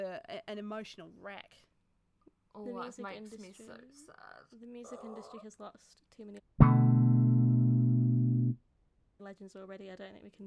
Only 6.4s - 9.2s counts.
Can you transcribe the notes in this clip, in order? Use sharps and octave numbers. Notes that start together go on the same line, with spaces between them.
B2 D3 A3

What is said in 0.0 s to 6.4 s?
a, a an emotional wreck. Oh, The that music makes me so industry. sad. The music industry has lost too many